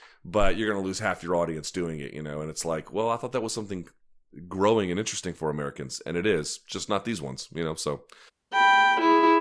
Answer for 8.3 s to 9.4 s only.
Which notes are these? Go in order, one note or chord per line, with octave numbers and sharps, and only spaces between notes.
G5 B5
E4 G#4